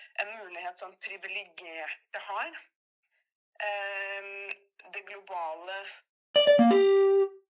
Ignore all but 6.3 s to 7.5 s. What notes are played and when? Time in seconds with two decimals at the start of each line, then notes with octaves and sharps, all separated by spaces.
6.36 D5
6.47 D5
6.59 A#3
6.71 G4